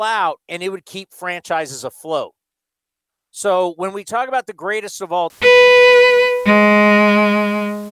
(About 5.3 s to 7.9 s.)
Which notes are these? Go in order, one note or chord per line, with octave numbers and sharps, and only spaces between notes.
B4
G#3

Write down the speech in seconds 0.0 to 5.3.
out, and it would keep franchises afloat. So when we talk about the greatest of all